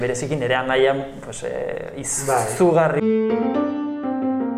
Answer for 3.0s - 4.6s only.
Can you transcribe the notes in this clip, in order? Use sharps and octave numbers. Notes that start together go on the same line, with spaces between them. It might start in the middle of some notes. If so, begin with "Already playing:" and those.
Already playing: A3
A#3
C4
D4
C4
C4
A#3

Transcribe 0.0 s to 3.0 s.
berezikin ere nahian pues, e, izugarri